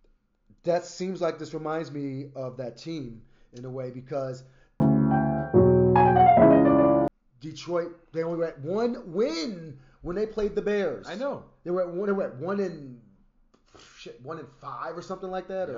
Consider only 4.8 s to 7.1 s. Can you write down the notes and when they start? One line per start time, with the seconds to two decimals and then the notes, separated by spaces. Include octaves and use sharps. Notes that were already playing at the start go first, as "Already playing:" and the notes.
Already playing: D2 C#3 E3
5.11 G5
5.53 E2 B2 F#3
5.96 G#5
6.05 G5
6.16 F#5
6.26 F5
6.37 C#2 C#3 E3 E5
6.50 D#5
6.65 D5
6.78 D5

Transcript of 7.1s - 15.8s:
Detroit they only were at one win when they played the Bears. I know. they were at one. They were at one in shit, one in five or something like that. Yep.